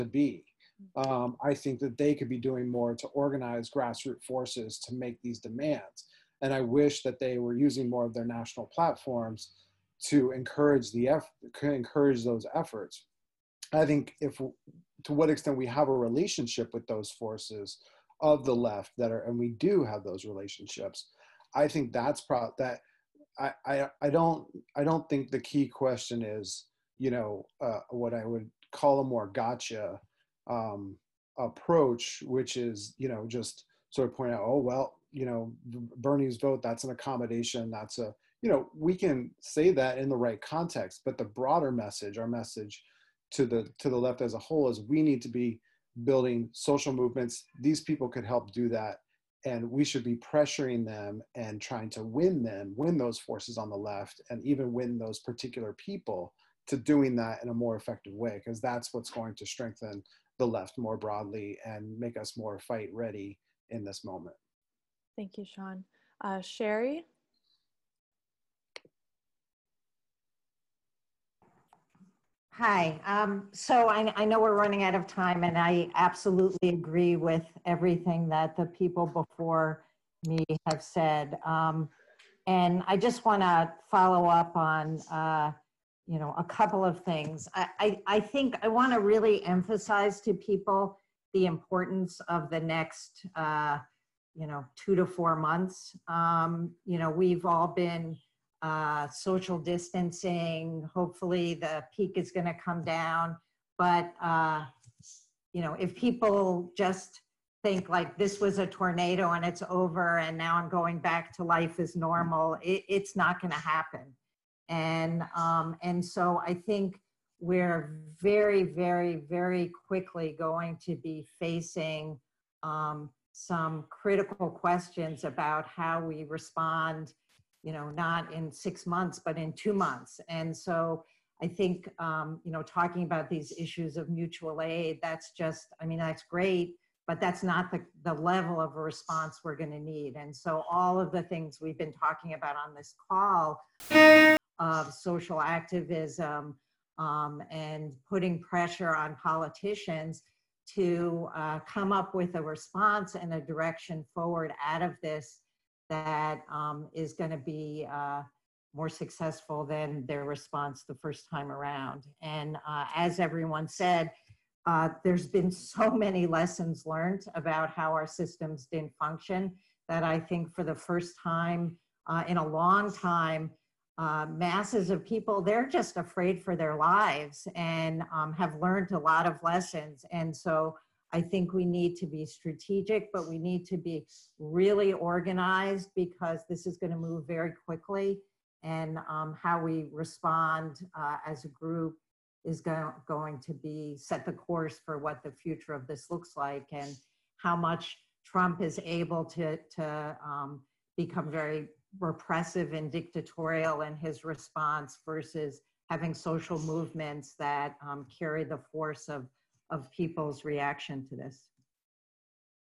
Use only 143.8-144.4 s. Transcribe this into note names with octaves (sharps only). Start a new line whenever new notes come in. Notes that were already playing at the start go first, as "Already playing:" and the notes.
D#4